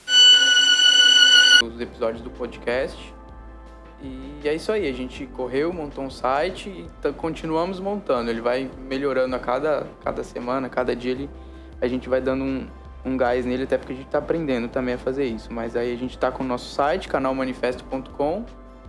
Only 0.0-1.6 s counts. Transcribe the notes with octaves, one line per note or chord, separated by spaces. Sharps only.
F#6
F#6